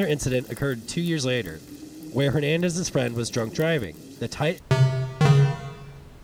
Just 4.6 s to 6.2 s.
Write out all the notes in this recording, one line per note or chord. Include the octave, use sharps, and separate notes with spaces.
C3
D#3
C#3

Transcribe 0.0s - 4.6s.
incident occurred 2 years later where Hernandez's friend was drunk driving. The tight